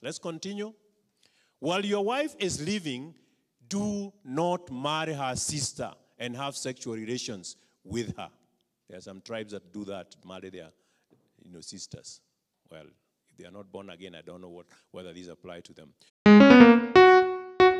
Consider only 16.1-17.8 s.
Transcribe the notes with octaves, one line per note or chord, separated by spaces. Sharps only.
G#3
C#4
B3
A#3
F#4
F#4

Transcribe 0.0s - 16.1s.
Let's continue. While your wife is living, do not marry her sister and have sexual relations with her. There are some tribes that do that, marry their you know, sisters. Well, if they are not born again, I don't know what, whether these apply to them.